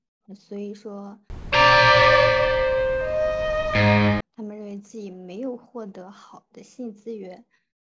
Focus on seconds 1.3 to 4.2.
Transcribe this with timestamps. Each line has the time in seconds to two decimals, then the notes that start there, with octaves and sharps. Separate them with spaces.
1.54 C5 D5 A#5
3.04 D#5
3.75 G#2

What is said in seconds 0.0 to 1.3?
所以说。